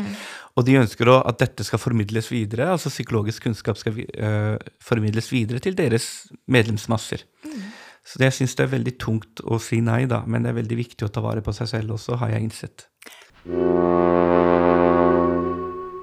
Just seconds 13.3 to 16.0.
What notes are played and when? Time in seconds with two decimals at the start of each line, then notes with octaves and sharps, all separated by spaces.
13.47 F2 F#4